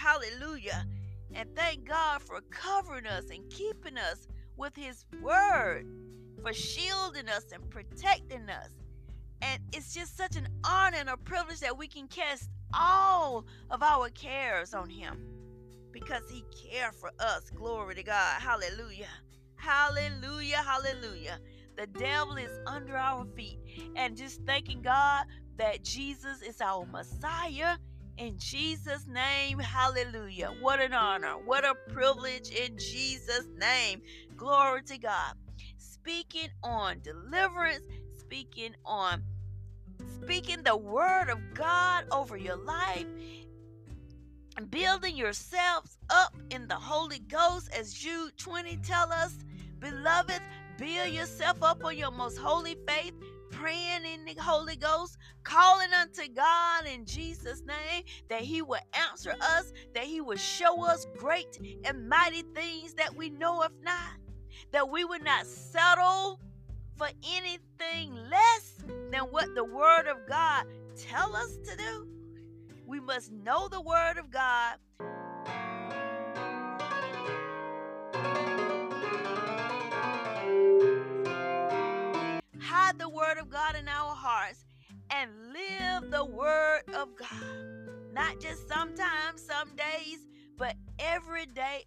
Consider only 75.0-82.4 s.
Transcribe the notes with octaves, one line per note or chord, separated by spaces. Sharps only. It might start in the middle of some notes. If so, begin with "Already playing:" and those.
Already playing: A#2 F3 G#3 C#4
A2 F#3 A#3
C#4 C#5
D#3 F#3 B3
D4 D5
C#4 C#5
C4 C5
B3 B4
D#3 G#3 C#4
B2 F#3 A#3 C5
C#4 C#5
D4 D5
C#4 C#5
G#3 G#4
D4 D5
C#4 C#5
D3 F#3 G#3 A#3 G#4
F#3 F#4
G3 G4
G#3 G#4
A3 A4
A#3 A#4
B3 B4
A#3 A#4
F3 G#3 A#3 C#4 A#4
B3 B4
A#3 A#4
A3 A4
G3 G4
C3 E3 G#3
F3 F4
D#3 G3 A#3
E3 E4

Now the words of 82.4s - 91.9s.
hide the word of God in our hearts, and live the word of God. Not just sometimes, some days, but every day